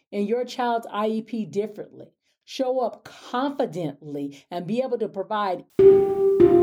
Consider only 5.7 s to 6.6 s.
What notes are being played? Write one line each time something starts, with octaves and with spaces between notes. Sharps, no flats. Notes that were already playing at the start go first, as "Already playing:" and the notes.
G4
F4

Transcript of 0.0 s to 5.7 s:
in your child's IEP differently show up confidently and be able to provide